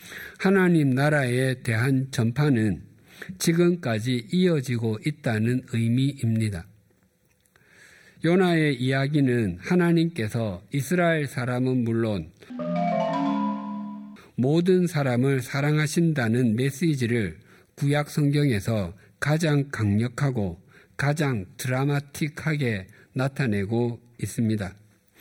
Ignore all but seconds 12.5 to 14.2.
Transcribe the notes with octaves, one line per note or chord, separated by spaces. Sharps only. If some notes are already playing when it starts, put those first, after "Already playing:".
Already playing: B3
F3
G#3 F5
E3 E5
A5
C#4 B5
G#3 C6